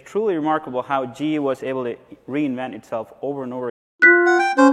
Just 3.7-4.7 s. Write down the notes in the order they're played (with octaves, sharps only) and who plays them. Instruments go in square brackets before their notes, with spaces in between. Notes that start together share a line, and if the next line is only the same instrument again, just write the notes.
[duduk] F4 [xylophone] F#6 B6
[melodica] F#5
G5
[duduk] C#4 [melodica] C5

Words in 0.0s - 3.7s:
truly remarkable how GE was able to reinvent itself over and over